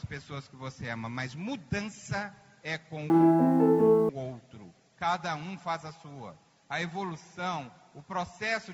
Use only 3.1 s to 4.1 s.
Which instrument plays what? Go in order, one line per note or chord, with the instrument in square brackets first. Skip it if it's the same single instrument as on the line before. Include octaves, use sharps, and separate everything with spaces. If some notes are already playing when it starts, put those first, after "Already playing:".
Already playing: [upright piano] E3
[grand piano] E4
C4
A4
A3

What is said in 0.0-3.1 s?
pessoas que você ama, mas mudança é com